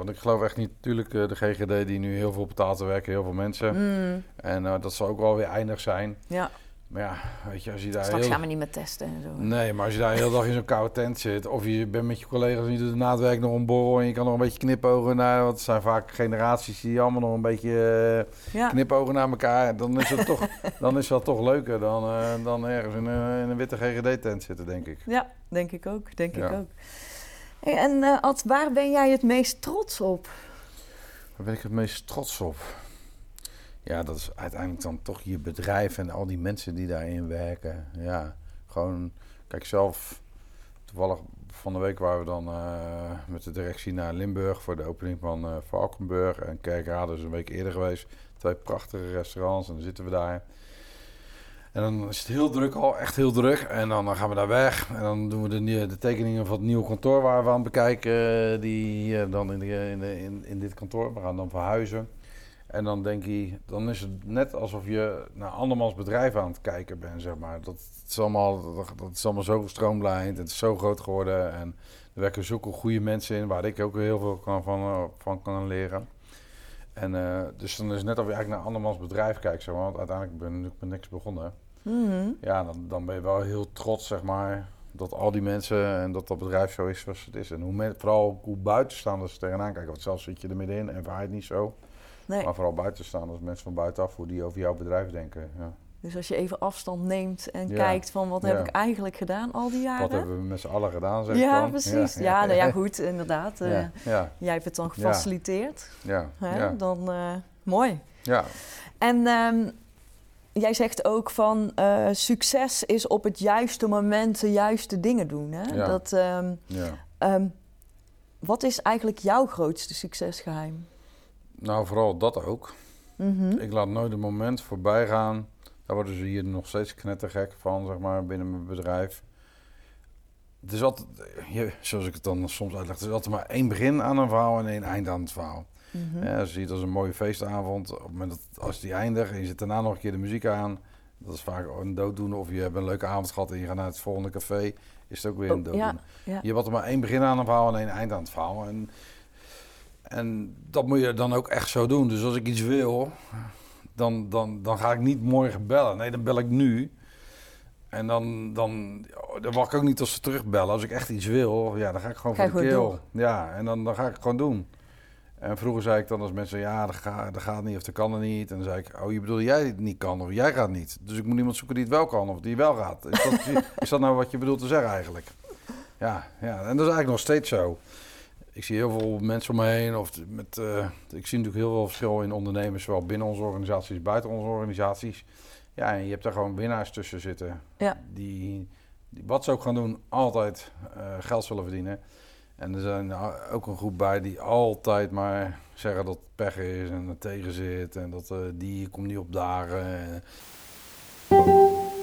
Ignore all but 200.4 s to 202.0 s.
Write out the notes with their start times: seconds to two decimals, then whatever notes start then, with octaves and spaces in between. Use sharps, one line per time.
201.31 G4
201.39 C5
201.47 G4